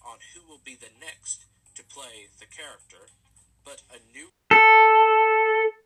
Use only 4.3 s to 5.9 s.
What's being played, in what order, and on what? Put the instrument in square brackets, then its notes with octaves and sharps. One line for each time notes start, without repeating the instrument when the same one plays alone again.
[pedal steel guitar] A4